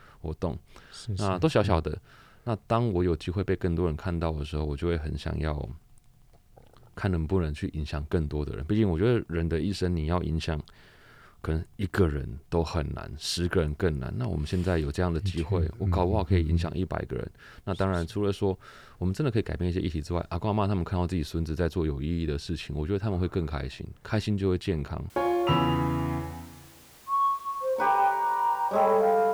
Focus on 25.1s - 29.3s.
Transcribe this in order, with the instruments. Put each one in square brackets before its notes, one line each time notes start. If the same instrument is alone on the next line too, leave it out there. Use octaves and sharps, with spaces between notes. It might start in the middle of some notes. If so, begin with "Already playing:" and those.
[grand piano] F4 C#5 G#5
E2 C#3 B5 E6 F7
[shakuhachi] C#6
C5
[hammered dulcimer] G4 B4 C#5 [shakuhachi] A#5
[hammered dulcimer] G3 G#3 A4 [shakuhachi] C#5
[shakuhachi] F5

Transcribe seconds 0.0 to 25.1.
活动。那都小小的。那当我有机会被更多人看到的时候，我就会很想要看能不能去影响更多的人。毕竟，我觉得人的一生你要影响。可能一个人都很难，十个人更难。那我们现在有这样的机会，我搞不好可以影响一百个人。那当然，除了说我们真的可以改变一些议题之外，阿公阿妈他们看到自己孙子在做有意义的事情，我觉得他们会更开心，开心就会健康。